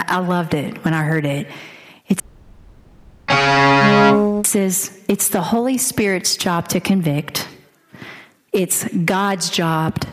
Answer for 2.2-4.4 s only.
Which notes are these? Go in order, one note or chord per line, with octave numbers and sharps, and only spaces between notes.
C#3 C#4
G#3